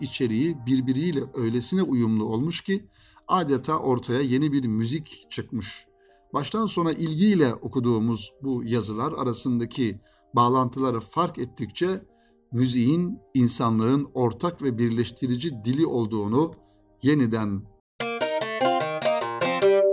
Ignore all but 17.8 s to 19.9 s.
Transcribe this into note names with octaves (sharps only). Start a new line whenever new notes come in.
A#3
D#4 A#4
A3
C4 F4
D#3
A#3 D#4
A#2
F3 C4
G3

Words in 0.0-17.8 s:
içeriği birbiriyle öylesine uyumlu olmuş ki adeta ortaya yeni bir müzik çıkmış. Baştan sona ilgiyle okuduğumuz bu yazılar arasındaki bağlantıları fark ettikçe müziğin insanlığın ortak ve birleştirici dili olduğunu yeniden